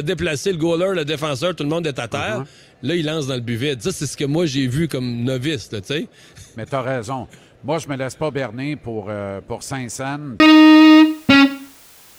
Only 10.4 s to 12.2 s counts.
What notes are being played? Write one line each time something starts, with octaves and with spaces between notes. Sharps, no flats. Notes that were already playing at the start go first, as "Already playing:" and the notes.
Already playing: D#4
C#4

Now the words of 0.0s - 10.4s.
as déplacé le goaler, le défenseur, tout le monde est à terre, Uh-huh. là, ils lancent dans le but vide. Ça, c'est ce que moi, j'ai vu comme novice, tu sais. Mais tu as raison. Moi, je me laisse pas berner pour, euh, pour Saint-Saëns